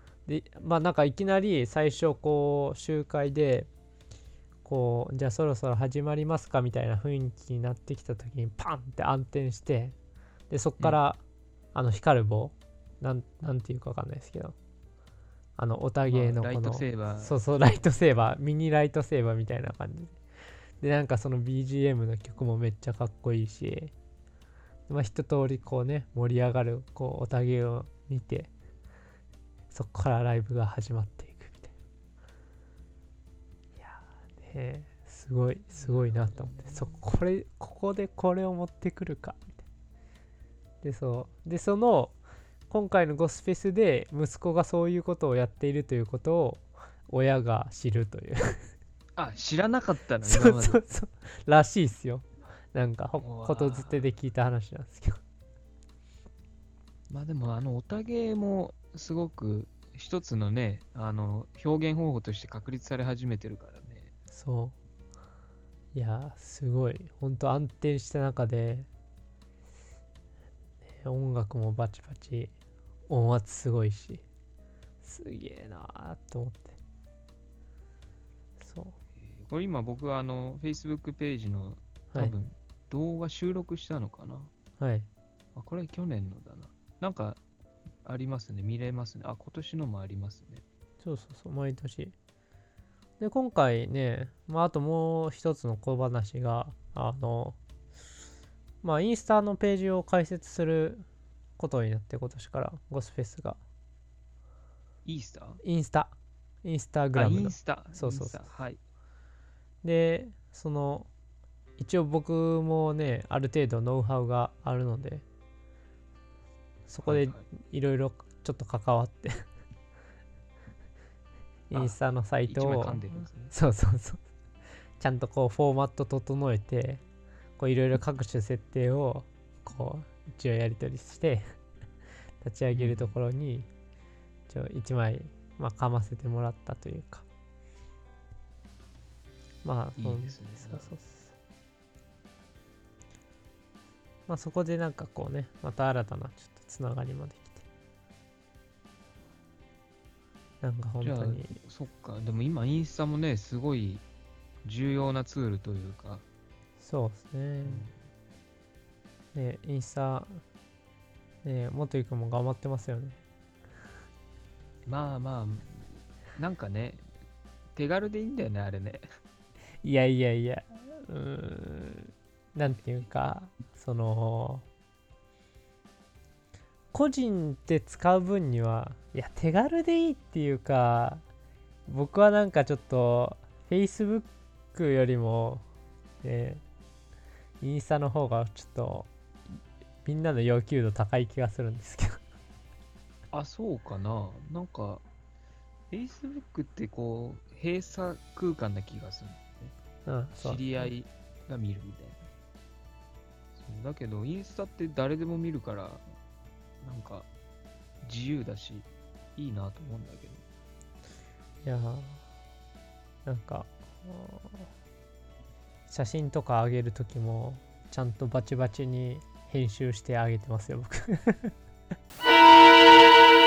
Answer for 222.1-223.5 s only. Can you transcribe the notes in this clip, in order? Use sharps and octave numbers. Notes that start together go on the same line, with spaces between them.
E4 A#4 B5 F#6